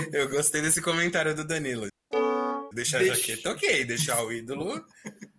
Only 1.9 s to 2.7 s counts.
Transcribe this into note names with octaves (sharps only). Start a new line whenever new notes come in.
B3 C#4 A4